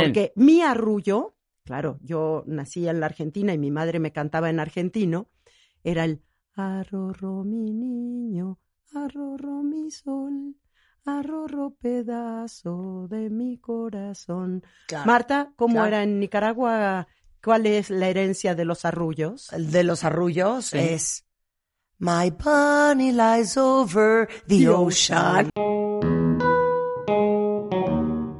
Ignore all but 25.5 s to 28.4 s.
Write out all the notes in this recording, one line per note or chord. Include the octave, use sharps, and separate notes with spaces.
G#3
E2
B4
G#3
F#3
D#2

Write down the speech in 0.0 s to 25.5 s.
Porque mi arrullo, claro, yo nací en la Argentina y mi madre me cantaba en argentino, era el arrorro mi niño, arrorro mi sol, arrorro pedazo de mi corazón. Claro. Marta, ¿cómo Claro. era en Nicaragua? ¿Cuál es la herencia de los arrullos? El de los arrullos Sí. es My bunny lies over the, The ocean.